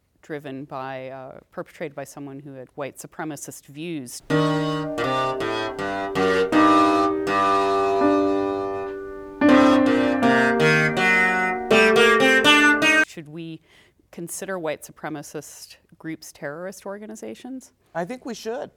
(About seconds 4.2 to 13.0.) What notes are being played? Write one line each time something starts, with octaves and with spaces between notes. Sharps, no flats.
D#3 D4
A#2
C3
A2
G2
F#2
G2 D#4
G2
D4
D4
A2 C4
A#2
C3 A#3
D#3
F#3
G3 A3
A#3
C4
D4
D#4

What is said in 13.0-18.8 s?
Should we consider white supremacist groups terrorist organizations? I think we should.